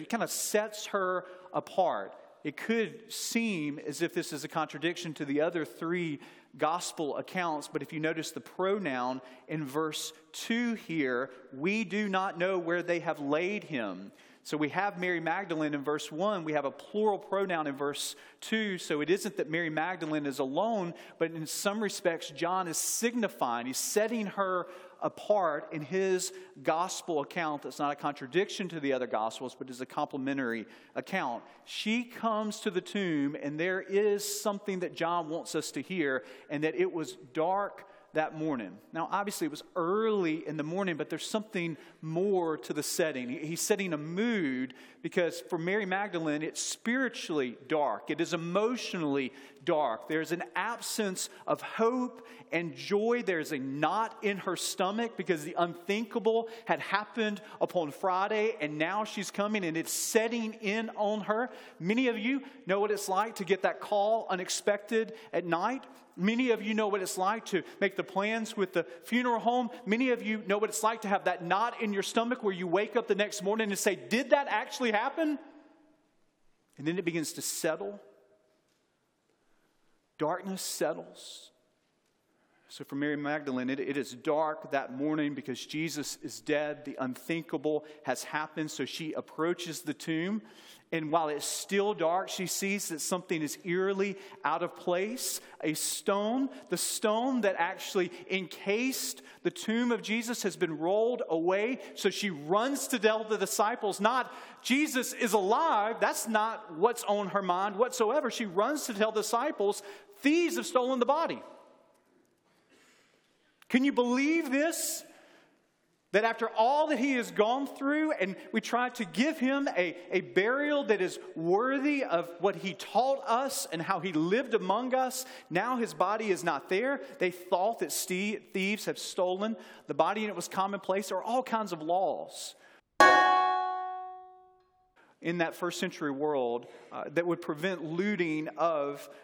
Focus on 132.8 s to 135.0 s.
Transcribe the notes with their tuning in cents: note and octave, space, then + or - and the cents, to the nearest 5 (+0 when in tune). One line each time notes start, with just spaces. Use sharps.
F#4 +0 G#5 +0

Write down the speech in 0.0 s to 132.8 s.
He kind of sets her apart. It could seem as if this is a contradiction to the other three gospel accounts, but if you notice the pronoun in verse 2 here, we do not know where they have laid him. So we have Mary Magdalene in verse 1. We have a plural pronoun in verse 2. So it isn't that Mary Magdalene is alone, but in some respects, John is signifying, he's setting her apart in his gospel account that's not a contradiction to the other gospels, but is a complementary account. She comes to the tomb, and there is something that John wants us to hear, and that it was dark that morning. Now, obviously, it was early in the morning, but there's something more to the setting. He's setting a mood because for Mary Magdalene, it's spiritually dark, it is emotionally dark. There's an absence of hope and joy. There's a knot in her stomach because the unthinkable had happened upon Friday, and now she's coming and it's setting in on her. Many of you know what it's like to get that call unexpected at night. Many of you know what it's like to make the plans with the funeral home. Many of you know what it's like to have that knot in your stomach where you wake up the next morning and say, Did that actually happen? And then it begins to settle. Darkness settles. So for Mary Magdalene, it, it is dark that morning because Jesus is dead. The unthinkable has happened. So she approaches the tomb. And while it's still dark, she sees that something is eerily out of place. A stone, the stone that actually encased the tomb of Jesus, has been rolled away. So she runs to tell the disciples, not Jesus is alive. That's not what's on her mind whatsoever. She runs to tell the disciples, thieves have stolen the body. Can you believe this? That after all that he has gone through, and we try to give him a, a burial that is worthy of what he taught us and how he lived among us, now his body is not there. They thought that thieves have stolen the body, and it was commonplace. There are all kinds of laws